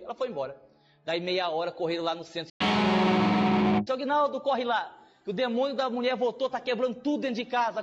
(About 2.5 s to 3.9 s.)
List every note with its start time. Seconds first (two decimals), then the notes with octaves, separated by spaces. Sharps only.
2.62 G#2 F#3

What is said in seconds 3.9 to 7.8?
Seu Aguinaldo, corre lá. Que o demônio da mulher voltou, está quebrando tudo dentro de casa.